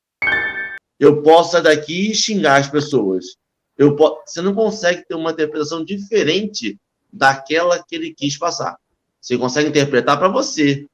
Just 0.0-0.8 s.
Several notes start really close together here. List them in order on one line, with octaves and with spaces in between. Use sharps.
C#7 G6 A6